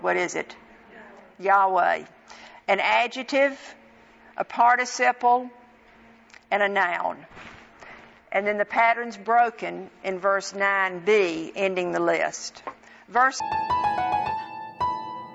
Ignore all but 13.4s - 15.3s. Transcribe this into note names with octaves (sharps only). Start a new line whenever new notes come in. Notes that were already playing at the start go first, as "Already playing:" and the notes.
Already playing: G#5 A5
A5
B5
G#5
F#5
G#5
A5
B5